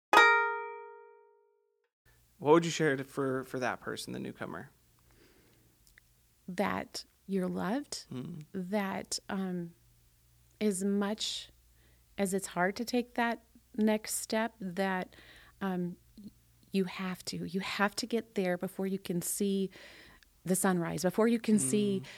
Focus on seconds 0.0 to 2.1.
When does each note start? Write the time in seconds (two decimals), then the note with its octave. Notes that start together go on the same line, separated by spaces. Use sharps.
0.13 G#4 A#4